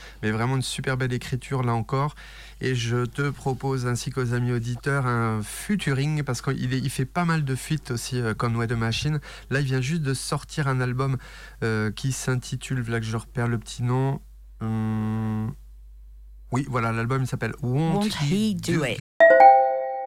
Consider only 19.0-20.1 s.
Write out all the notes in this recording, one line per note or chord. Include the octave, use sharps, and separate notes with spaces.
E5
C5
G5